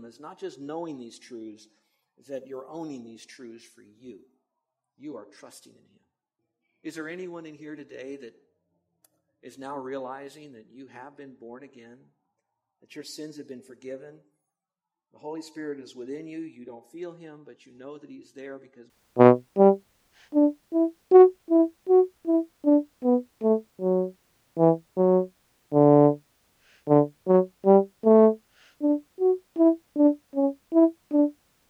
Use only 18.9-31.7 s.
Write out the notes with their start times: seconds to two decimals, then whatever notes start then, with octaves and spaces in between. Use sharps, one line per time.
19.19 B2
19.58 G3
20.35 D4
20.73 E4
21.12 F#4
21.51 E4
21.89 F#4
22.27 E4
22.65 D4
23.04 B3
23.43 A3
23.81 F#3
24.59 E3
24.97 F#3
25.74 D3
26.89 D3
27.27 F#3
27.66 G3
28.05 A3
28.82 D4
29.20 F#4
29.58 E4
29.97 D4
30.35 C#4
30.73 E4
31.12 D4